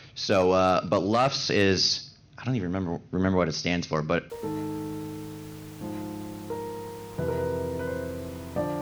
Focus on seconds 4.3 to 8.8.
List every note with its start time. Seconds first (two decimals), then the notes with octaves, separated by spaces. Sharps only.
4.31 A#4
4.43 G#2 D#3 A4
5.81 G#2 F3
6.50 A#4
7.18 F2 C3 E3 B4
7.28 A#4
7.38 B4
7.79 B4
7.87 C5
8.56 D3 F3 D5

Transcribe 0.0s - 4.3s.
so uh, but LUFS is i don't even remember remember what it stands for but